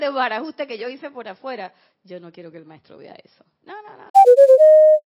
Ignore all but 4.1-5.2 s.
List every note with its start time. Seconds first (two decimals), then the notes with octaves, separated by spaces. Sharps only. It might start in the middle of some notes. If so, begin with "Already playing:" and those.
4.15 G5
4.26 B4
4.37 C#5
4.48 C5
4.59 D#5